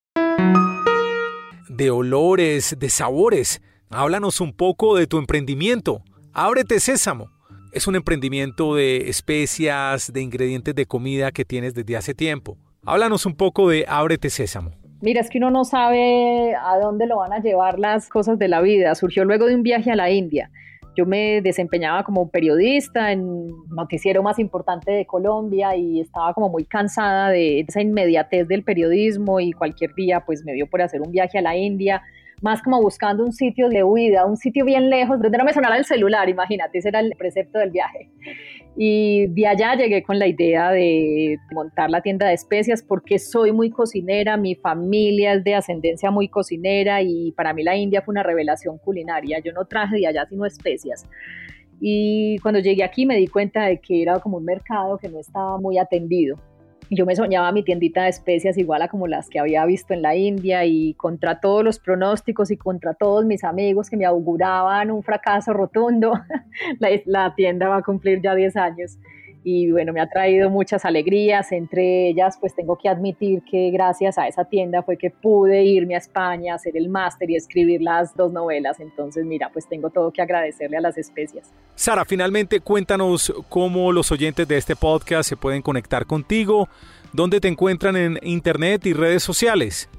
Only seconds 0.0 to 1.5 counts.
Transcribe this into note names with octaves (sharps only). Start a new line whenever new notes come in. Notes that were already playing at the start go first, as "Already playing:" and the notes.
E4
F#3
D#6
A#4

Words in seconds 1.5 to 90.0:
de olores, de sabores. Háblanos un poco de tu emprendimiento. Ábrete Sésamo. Es un emprendimiento de especias, de ingredientes de comida que tienes desde hace tiempo. Háblanos un poco de Ábrete Sésamo. Mira, es que uno no sabe a dónde lo van a llevar las cosas de la vida. Surgió luego de un viaje a la India. Yo me desempeñaba como periodista en noticiero más importante de Colombia y estaba como muy cansada de esa inmediatez del periodismo y cualquier día pues me dio por hacer un viaje a la India más como buscando un sitio de huida, un sitio bien lejos, donde no me sonara el celular, imagínate, ese era el precepto del viaje. Y de allá llegué con la idea de montar la tienda de especias porque soy muy cocinera, mi familia es de ascendencia muy cocinera y para mí la India fue una revelación culinaria. Yo no traje de allá sino especias. Y cuando llegué aquí me di cuenta de que era como un mercado que no estaba muy atendido yo me soñaba mi tiendita de especias igual a como las que había visto en la India y contra todos los pronósticos y contra todos mis amigos que me auguraban un fracaso rotundo, la, tienda va a cumplir ya 10 años. Y bueno, me ha traído muchas alegrías, entre ellas pues tengo que admitir que gracias a esa tienda fue que pude irme a España, hacer el máster y escribir las dos novelas, entonces mira, pues tengo todo que agradecerle a las especias. Sara, finalmente cuéntanos cómo los oyentes de este podcast se pueden conectar contigo, dónde te encuentran en internet y redes sociales.